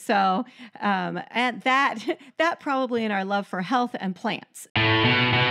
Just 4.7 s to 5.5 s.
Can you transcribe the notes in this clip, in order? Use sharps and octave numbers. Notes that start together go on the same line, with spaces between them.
A2
B2
B2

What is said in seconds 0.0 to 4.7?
So, um, and that that probably in our love for health and plants.